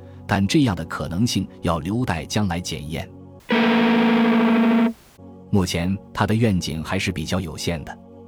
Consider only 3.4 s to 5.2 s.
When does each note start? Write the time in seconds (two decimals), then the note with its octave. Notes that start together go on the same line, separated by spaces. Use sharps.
3.51 A3 A#3 B4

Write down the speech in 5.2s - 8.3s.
目前他的愿景还是比较有限的，